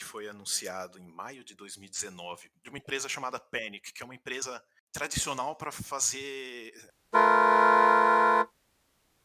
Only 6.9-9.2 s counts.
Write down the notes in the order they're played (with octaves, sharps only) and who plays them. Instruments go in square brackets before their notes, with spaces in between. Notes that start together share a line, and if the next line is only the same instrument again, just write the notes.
[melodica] A3 F4 A#4 B4